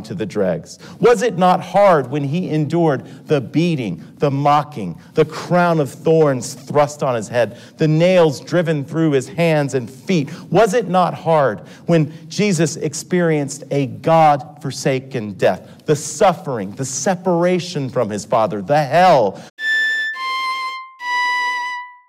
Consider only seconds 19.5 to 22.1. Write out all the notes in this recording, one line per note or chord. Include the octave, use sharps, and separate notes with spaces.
A6
C6
B5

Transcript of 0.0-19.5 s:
to the dregs? Was it not hard when he endured the beating, the mocking, the crown of thorns thrust on his head, the nails driven through his hands and feet? Was it not hard when Jesus experienced a God forsaken death, the suffering, the separation from his Father, the hell